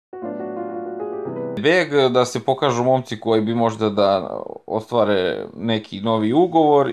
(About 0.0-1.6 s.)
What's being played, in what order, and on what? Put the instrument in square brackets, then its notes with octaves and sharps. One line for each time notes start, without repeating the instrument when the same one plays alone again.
[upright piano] F#4
A2 F#3 B3 D4 F4
F#4
F4
F#4
F4
F#4
G#4
G4
C3 E3 G3 B3 G#4
B4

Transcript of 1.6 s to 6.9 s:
beg, da se pokažu momci koji bi možda da ostvare neki novi ugovor